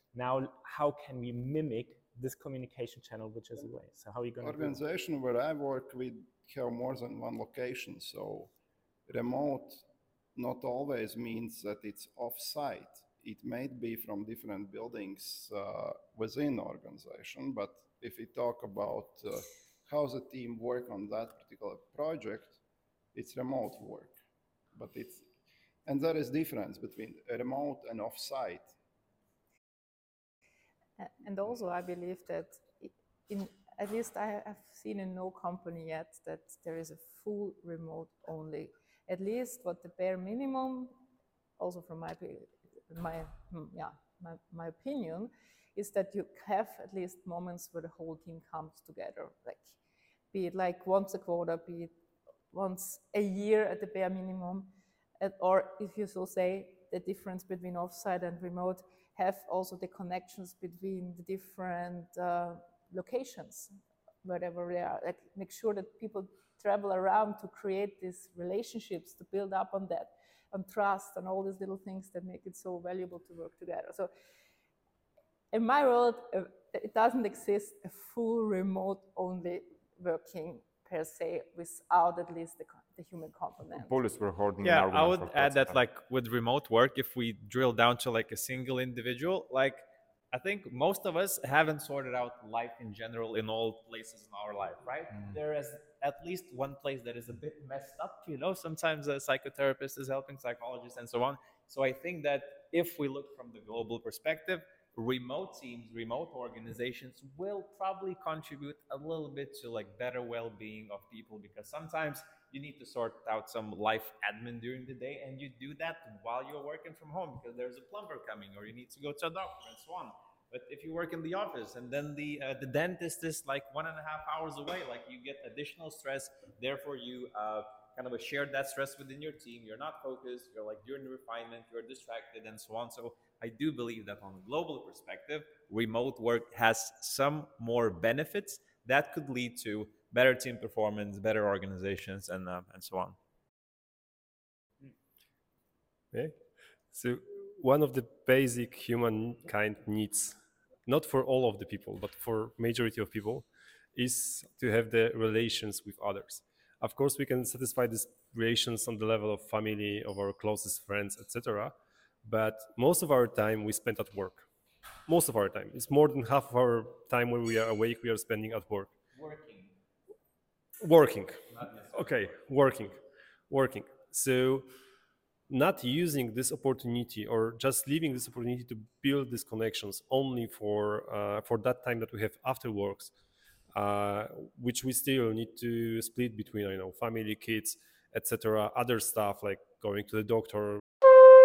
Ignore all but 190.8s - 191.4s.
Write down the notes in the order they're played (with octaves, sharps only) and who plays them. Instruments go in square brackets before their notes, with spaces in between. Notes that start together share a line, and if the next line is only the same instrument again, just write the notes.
[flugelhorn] C5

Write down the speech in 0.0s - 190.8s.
now how can we mimic this communication channel, which is away? So how are you going to organization where I work, we have more than one location. So remote not always means that it's off-site. It may be from different buildings uh, within organization, but if we talk about uh, how the team work on that particular project, it's remote work. But it's and there is difference between remote and off-site. And also, I believe that in at least I have seen in no company yet that there is a full remote only. At least what the bare minimum, also from my my hmm, yeah my, my opinion, is that you have at least moments where the whole team comes together, like be it like once a quarter, be it once a year at the bare minimum, or if you so say, the difference between offsite and remote have also the connections between the different uh, locations, wherever they are. Like make sure that people travel around to create these relationships, to build up on that, on trust, and all these little things that make it so valuable to work together. So in my world, uh, it doesn't exist a full remote only working per se without at least the, the human component. Police were holding. Yeah, I would add that like with remote work, if we drill down to like a single individual, like I think most of us haven't sorted out life in general in all places in our life, right? Mm. There is at least one place that is a bit messed up, you know. Sometimes a psychotherapist is helping psychologists and so on. So I think that if we look from the global perspective, remote teams, remote organizations will probably contribute a little bit to like better well-being of people because sometimes you need to sort out some life admin during the day and you do that while you're working from home because there's a plumber coming or you need to go to a doctor and so on. But if you work in the office and then the uh, the dentist is like one and a half hours away, like you get additional stress. Therefore, you uh, kind of share that stress within your team. You're not focused. You're like during the refinement, you're distracted, and so on. So I do believe that on a global perspective, remote work has some more benefits that could lead to better team performance, better organizations, and uh, and so on. Okay. So one of the basic humankind needs, not for all of the people, but for majority of people, is to have the relations with others. Of course, we can satisfy these relations on the level of family, of our closest friends, etc. But most of our time we spend at work. Most of our time. It's more than half of our time when we are awake, we are spending at work. Working. Working. Okay, working. Working. So not using this opportunity or just leaving this opportunity to build these connections only for uh, for that time that we have after works uh, which we still need to split between you know family, kids, etc. Other stuff like going to the doctor,